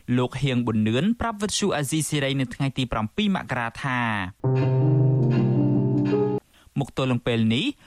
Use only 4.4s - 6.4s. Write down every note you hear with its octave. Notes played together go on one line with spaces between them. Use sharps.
C3
C3
D#3
C3
A#2
G3
D4
G3
D4
G#4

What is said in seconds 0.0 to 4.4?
លោកហៀងប៊ុននឿនប្រាប់វិទ្យុអាស៊ីសេរីនៅថ្ងៃទី7មករាថា